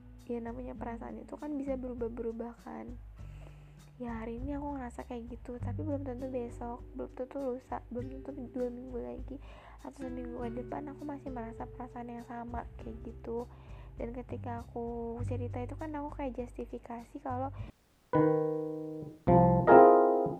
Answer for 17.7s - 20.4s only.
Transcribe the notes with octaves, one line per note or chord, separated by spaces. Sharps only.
D#3 B4
C2 F3
C4 E4 F4 G#4 A#4 D#5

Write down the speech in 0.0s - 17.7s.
ya namanya perasaan itu kan bisa berubah-berubah kan ya hari ini aku ngerasa kayak gitu tapi belum tentu besok belum tentu lusa belum tentu dua minggu lagi atau seminggu ke depan aku masih merasa perasaan yang sama kayak gitu. Dan ketika aku cerita itu kan aku kayak justifikasi kalau